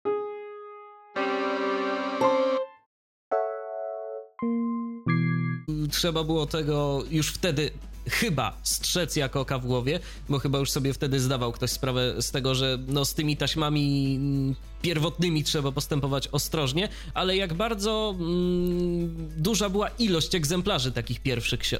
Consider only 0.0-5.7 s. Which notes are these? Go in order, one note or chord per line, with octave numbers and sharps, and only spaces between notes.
G#4
G3 C4 C#4 D5
C5 A5 C6
A4 C#5 E5 F#5
A#3 C6
B2 E3 D6 G#6 C7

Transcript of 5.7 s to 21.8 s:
trzeba było tego już wtedy chyba strzec jako oka w głowie, bo chyba już sobie wtedy zdawał ktoś sprawę z tego, że no z tymi taśmami mm, pierwotnymi trzeba postępować ostrożnie, ale jak bardzo mm, duża była ilość egzemplarzy takich pierwszych,